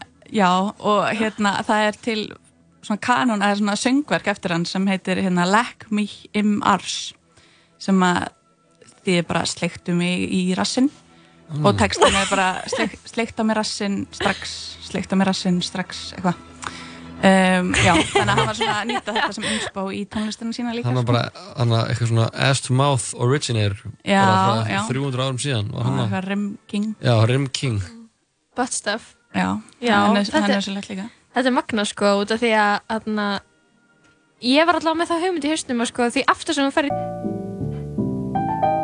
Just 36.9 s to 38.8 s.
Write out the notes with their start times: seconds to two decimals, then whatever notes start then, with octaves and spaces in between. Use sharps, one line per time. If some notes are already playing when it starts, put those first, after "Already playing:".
Already playing: A#1 D5 F#5
37.22 A2 G3
37.60 D2
37.98 C3 G3
38.35 A1 G5
38.48 A5
38.62 D#5 G5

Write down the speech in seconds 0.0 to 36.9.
já og hérna það er til svona kanon eða svona söngverk eftir hann sem heitir hérna Leck mich im Ars sem að þið er bara sleiktu mig í rassin Mm. og textin er bara sleik, sleikta mig rassin strax sleikta mig rassin strax eitthvað. Um, já, þannig að hann var svona að nýta þetta sem inspo í tónlistinu sína líka hann var bara hann var eitthvað svona ass to mouth originator Já, bara já. frá 300 árum síðan og hann var Rim King. Já, Rim King. Butt stuff. Já, Já, hann er, er svo lett líka Þetta er magna sko út af því að aðna, ég var allavega með það hugmynd í hausnum að sko því aftur sem þú fer